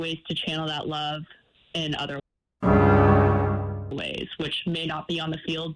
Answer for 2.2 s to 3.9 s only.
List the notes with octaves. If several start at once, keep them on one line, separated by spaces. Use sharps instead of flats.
C#2 G2